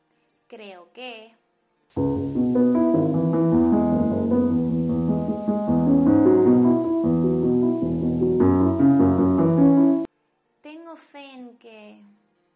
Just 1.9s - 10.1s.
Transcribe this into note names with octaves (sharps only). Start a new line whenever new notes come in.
C#2
C#2
B2
B3
E4
G#1
E3
E3
E2
G#3
F#1
F#1
B3
E2
E2
E2
G#3
G#3
G#3
E2
C#4
G#2
F#3
B2
E4
E4
E2
F#3
B2
E4
E1
B2
F#3
F#2
E4
C#3
F#2
F#2
E3
C#4
E4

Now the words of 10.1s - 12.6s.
tengo fe en que,